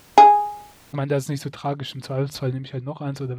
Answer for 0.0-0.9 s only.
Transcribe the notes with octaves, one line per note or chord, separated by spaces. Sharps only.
G#4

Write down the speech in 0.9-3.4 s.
meine, das ist nicht so tragisch. Im Zweifelsfall nehme ich halt noch eins oder